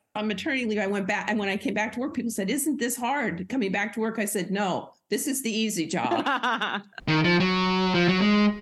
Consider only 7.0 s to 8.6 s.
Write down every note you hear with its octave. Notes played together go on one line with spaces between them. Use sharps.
D#3
F3
F#3
F3
F#3
G#3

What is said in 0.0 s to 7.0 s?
on maternity leave, I went back, and when I came back to work, people said, "Isn't this hard coming back to work?" I said, "No, this is the easy job.